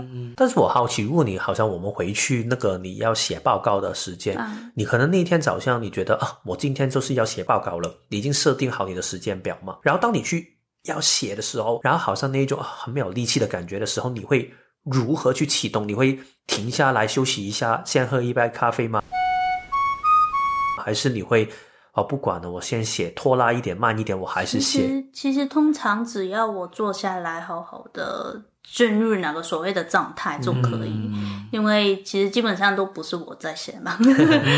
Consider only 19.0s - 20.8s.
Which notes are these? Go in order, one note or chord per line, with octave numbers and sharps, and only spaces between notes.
F#5
C#6
D#6
C#6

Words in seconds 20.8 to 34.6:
还是你会？哦，不管了，我先写，拖拉一点，慢一点，我还是写。其实，其实通常只要我坐下来，好好的。进入哪个所谓的状态就可以，嗯、因为其实基本上都不是我在写嘛，